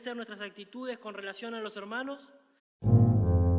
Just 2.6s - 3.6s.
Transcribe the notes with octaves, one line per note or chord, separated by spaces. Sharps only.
G#1 A#2
F2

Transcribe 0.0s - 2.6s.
ser nuestras actitudes con relación a los hermanos